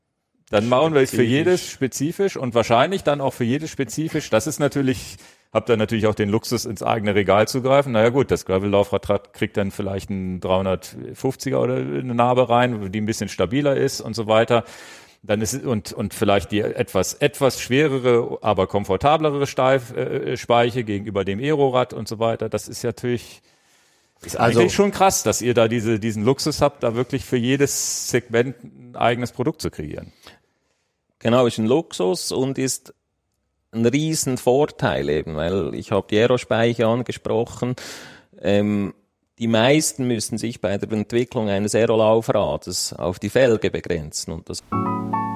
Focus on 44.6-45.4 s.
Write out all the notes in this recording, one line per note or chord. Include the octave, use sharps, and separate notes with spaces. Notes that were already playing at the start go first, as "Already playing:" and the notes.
A2 F#3 C#4 C#6 E6
B5 D#6
A5 C#6